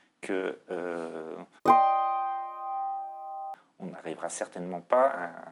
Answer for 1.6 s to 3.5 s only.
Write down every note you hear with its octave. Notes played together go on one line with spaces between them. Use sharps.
D#5 G5 C6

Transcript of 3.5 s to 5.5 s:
on n'arrivera certainement pas, à,